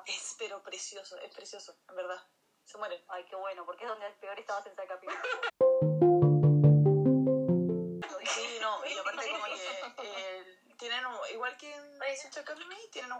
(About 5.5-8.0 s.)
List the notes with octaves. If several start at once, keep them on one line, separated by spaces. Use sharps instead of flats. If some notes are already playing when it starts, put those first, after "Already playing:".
C5
D#3
F4
D3
D3
D3
G4
C4
C5
F3
A4